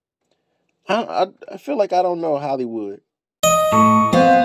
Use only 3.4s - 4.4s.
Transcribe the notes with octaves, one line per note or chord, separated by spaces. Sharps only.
D#5
A2 A4 C#6
B3 C4 C5 F5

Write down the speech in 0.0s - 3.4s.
I I, I feel like I don't know Hollywood